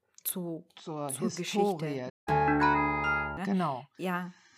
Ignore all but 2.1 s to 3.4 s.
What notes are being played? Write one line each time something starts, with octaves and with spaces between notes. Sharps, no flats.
D2 G#5
D4
F#4 A#5 B5 G#6
G#4
F6